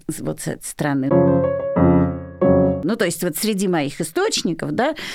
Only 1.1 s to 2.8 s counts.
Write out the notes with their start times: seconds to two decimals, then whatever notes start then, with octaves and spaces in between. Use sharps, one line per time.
1.11 F#2 C#3 F3 C#5
1.27 C5
1.44 C#5
1.59 C#5
1.76 F2 C#3 F3
2.41 F2 C#3 F#3 C#5